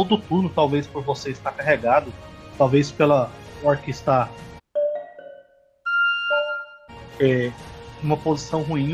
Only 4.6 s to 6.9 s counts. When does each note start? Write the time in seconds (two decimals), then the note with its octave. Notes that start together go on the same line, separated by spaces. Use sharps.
4.75 D5
4.95 F5
5.19 C#5
5.86 F6
6.30 D5 A5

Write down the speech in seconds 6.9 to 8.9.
é, em uma posição ruim,